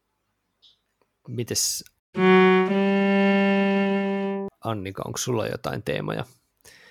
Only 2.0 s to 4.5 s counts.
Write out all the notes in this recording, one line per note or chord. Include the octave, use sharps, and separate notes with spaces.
F#3
G3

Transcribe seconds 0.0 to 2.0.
Mites